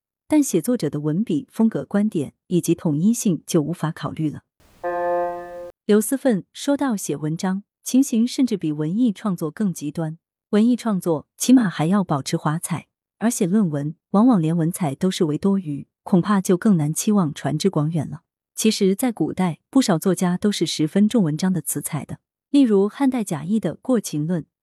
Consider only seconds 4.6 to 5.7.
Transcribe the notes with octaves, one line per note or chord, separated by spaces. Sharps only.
F3